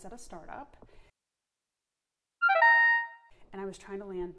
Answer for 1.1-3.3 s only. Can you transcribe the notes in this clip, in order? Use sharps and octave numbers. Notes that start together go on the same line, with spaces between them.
F6
G5
E5
A#5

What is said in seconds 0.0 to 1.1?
at a startup